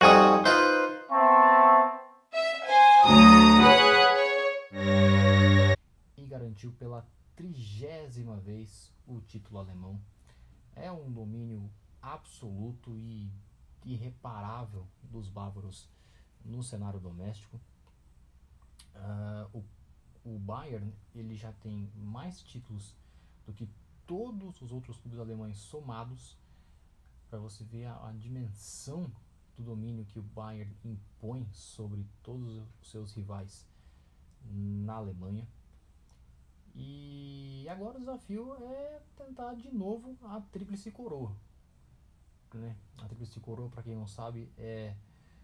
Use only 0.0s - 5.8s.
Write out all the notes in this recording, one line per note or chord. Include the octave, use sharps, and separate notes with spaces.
F2 G3 D#4 F#4 G#5 D#6
D#4 F4 B4 C5
B3 C4 E5 A5 C#6
E5
C5 G#5
D2 F#3 A#5 D#6
G#4 B4 C#5 F#5 D#6 F#6
C#5
G2 C#5 A#6